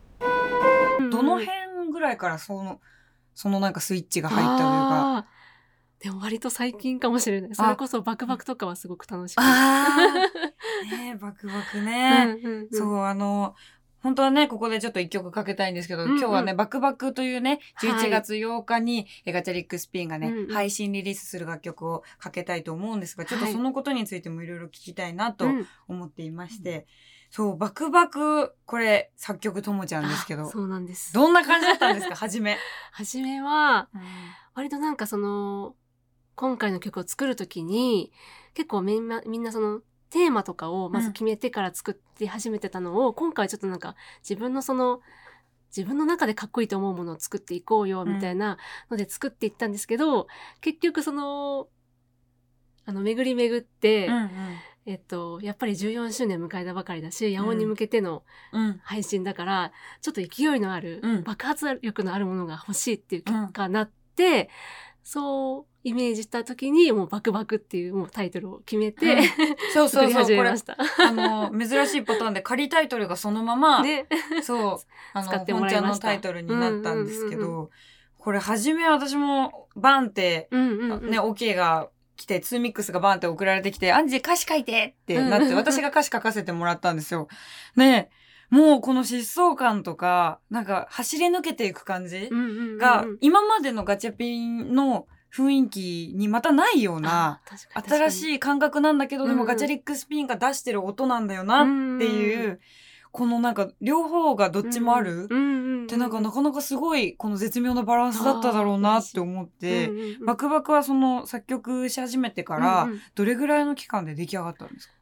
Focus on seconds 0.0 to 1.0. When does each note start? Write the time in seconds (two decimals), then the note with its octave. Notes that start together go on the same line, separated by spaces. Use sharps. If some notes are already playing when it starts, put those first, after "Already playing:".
0.23 B4
0.62 C5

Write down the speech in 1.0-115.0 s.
どの辺ぐらいからその、そのなんかスイッチが入ったというか。でも割と最近かもしれない。それこそバクバクとかはすごく楽しくて。ああ、ねえバクバクね。うんうんうんそう、あの、本当はね、ここでちょっと一曲かけたいんですけど、うんうん。今日はね、バクバクというね、はい。11月8日に、えガチャリックスピンがね、うんうん。配信リリースする楽曲をかけたいと思うんですが、ちょっとはいそのことについてもいろいろ聞きたいなとうん。思っていまして、そう、バクバク、これ、作曲ともちゃんですけど、あそうなんです。どんな感じだったんですか、 初め。はじめは、割となんかその、今回の曲を作るときに、結構みんな、みんなその、テーマとかをまず決めてから作って始めてたのを、今回はちょっとなんか自分のその、自分の中でかっこいいと思うものを作っていこうよ、みたいなので作っていったんですけど、結局その、あの、巡り巡って、うんうん。えっと、やっぱり14周年迎えたばかりだし、野音に向けてのうん。配信だから、ちょっと勢いのある、うん。爆発力のあるものが欲しいっていう結果になって、そうイメージした時に、もうバクバクっていうもうタイトルを決めて、うんそうそうそう。これ。あの、珍しいパターンで仮タイトルがそのまま、 ね。そう、あの、使っても本ちゃんのタイトルになったんですけうんうんど、これ初め私もバンって、うんうん、うん。ね、OK が来て、2ミックスがバンって送られてきて、アンジー歌詞書いてってなって、うん私が歌詞書かせてもらったんですよ。ねもうこの疾走感とか、なんか走り抜けていく感じが、今までのガチャピンの雰囲気にまたないような、新しい感覚なんだけど、でもガチャリックスピンが出してる音なんだよなっていう、このなんか両方がどっちもあるってなんかなかなかすごいこの絶妙なバランスだっただろうなって思って、バクバクはその作曲し始めてからどれぐらいの期間で出来上がったんですか？